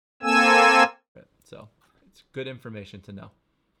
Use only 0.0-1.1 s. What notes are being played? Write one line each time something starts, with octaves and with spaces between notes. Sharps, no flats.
A#3 C4 A4 G#5 E6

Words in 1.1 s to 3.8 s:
it. So it's good information to know.